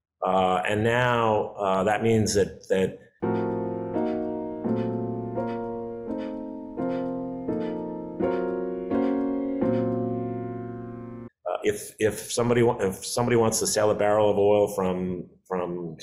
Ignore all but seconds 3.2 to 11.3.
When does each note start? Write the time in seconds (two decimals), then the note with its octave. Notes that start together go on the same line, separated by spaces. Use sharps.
3.22 A2 F3 C4 F#4 A#4
3.94 A#3 D#4 F#4
4.64 A#2 F#3 A3 C4
5.35 A#3 F4 A#4 C#5
6.06 A3 C4 D#4
6.77 C3 F3 C4 F4 A#4
7.48 F3 A#3 D#4 A4
8.20 F#3 C4 F4 A#4 C#5
8.90 A#3 C#4 F#4 C5
9.61 A#2 F#3 C4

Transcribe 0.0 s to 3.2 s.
Uh, and now uh, that means that that